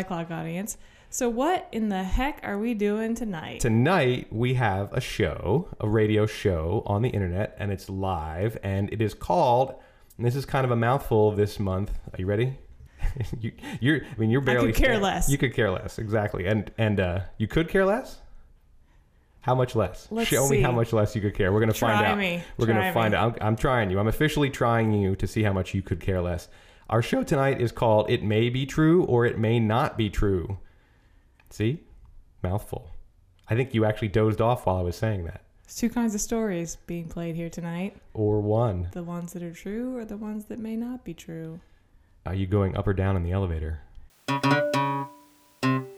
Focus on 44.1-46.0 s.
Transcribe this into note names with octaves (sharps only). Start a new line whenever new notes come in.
C#3
C#3
D3
C#3
C3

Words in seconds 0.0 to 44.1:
o'clock audience. So, what in the heck are we doing tonight? Tonight we have a show, a radio show on the internet, and it's live, and it is called. And this is kind of a mouthful this month. Are you ready? you, you're. I mean, you're barely. You could care less. You could care less, exactly, and and uh, you could care less. How much less? Let's Show me how much less you could care. We're gonna find out. me. We're Try gonna find me. out. I'm, I'm trying you. I'm officially trying you to see how much you could care less. Our show tonight is called "It May Be True" or "It May Not Be True." See, mouthful. I think you actually dozed off while I was saying that. There's two kinds of stories being played here tonight Or one. the ones that are true, or the ones that may not be true. Are you going up or down in the elevator?